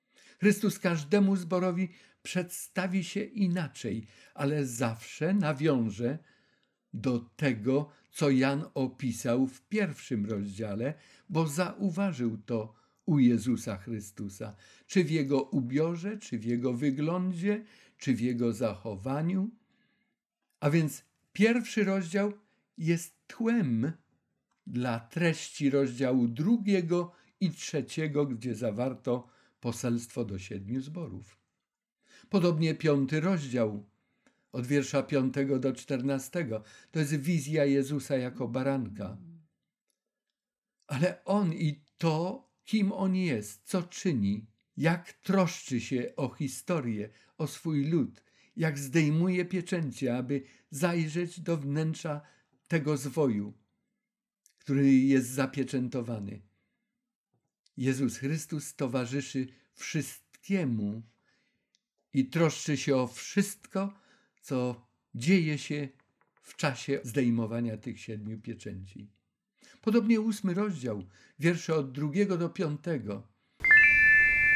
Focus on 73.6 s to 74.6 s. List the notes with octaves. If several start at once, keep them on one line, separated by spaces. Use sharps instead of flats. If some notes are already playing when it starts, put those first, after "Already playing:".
C7
A6
E7
D7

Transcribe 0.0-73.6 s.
Chrystus każdemu zborowi przedstawi się inaczej, ale zawsze nawiąże do tego, co Jan opisał w pierwszym rozdziale, bo zauważył to u Jezusa Chrystusa, czy w jego ubiorze, czy w jego wyglądzie, czy w jego zachowaniu. A więc pierwszy rozdział jest tłem dla treści rozdziału drugiego i trzeciego, gdzie zawarto poselstwo do siedmiu zborów. Podobnie piąty rozdział, od wiersza piątego do czternastego, to jest wizja Jezusa jako baranka. Ale On i to, kim On jest, co czyni, jak troszczy się o historię, o swój lud, jak zdejmuje pieczęcie, aby zajrzeć do wnętrza tego zwoju, który jest zapieczętowany. Jezus Chrystus towarzyszy wszystkiemu i troszczy się o wszystko, co dzieje się w czasie zdejmowania tych siedmiu pieczęci. Podobnie ósmy rozdział, wiersze od drugiego do piątego,